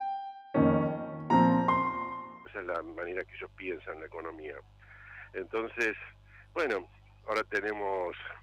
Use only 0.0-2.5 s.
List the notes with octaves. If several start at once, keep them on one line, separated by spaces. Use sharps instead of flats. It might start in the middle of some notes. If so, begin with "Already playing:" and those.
Already playing: G5
F2 D#3 A#3 C#4
A#2 F3 C4 A#5
C6